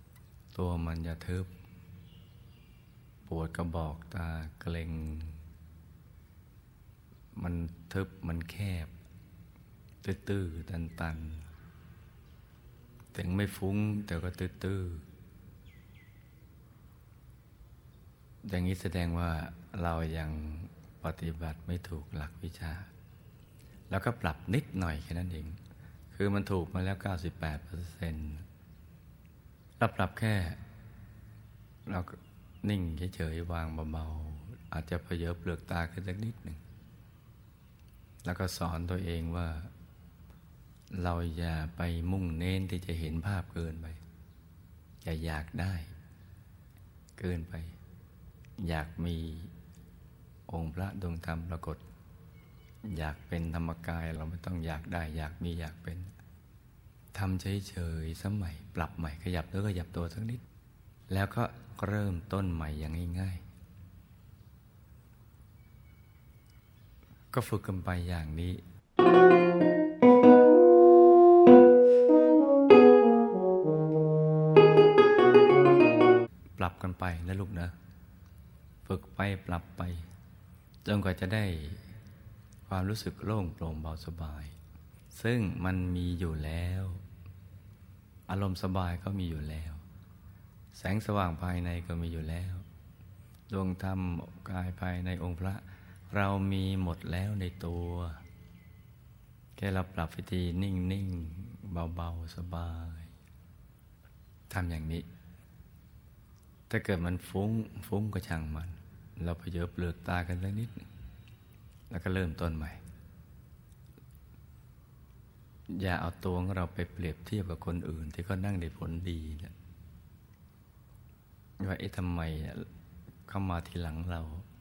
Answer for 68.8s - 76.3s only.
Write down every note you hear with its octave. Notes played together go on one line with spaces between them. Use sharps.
F3 F#4
F4
F#4
F4
D#4
B3
B3 D#4
F4
B3
D#4
C#4
B3 G#4
A#3
F#3
D#3
D#3
G#4
G#4
G#4
B2 F#4
G#4
C#3 F#4
F4
A#2 D#4
F#4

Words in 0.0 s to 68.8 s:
ตัวมันจะทึบปวดกระบอกตาเกร็งมันทึบมันแคบตื้อๆตันๆ ถึงไม่ฟุ้งแต่ก็ตื้อๆอย่างนี้แสดงว่าเรายังปฏิบัติไม่ถูกหลักวิชาแล้วก็ปรับนิดหน่อยแค่นั้นเองคือมันถูกมาแล้ว 98เปอร์เซ็นต์ เราปรับแค่เราก็นิ่งเฉยๆวางเบาๆอาจจะเพยเปลือกตาขึ้นสักนิดหนึ่งแล้วก็สอนตัวเองว่าเราอย่าไปมุ่งเน้นที่จะเห็นภาพเกินไปอย่าอยากได้เกินไปอยากมีองค์พระดวงธรรมปรากฏอยากเป็นธรรมกายเราไม่ต้องอยากได้ อยากมีอยากเป็นทำเฉยๆสมัย ปรับใหม่ขยับแล้วขยับตัวสักนิดแล้วก็เริ่มต้นใหม่อย่างง่ายๆก็ฝึกกันไปอย่างนี้